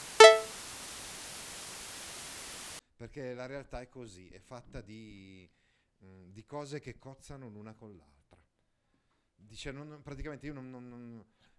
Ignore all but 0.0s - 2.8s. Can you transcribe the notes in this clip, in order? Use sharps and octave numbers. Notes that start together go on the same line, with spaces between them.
A4 E5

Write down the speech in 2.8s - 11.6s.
perché la realtà è così, è fatta di, mh, mm, di cose che cozzano l'una con l'altra. dice, non, praticamente io non, non,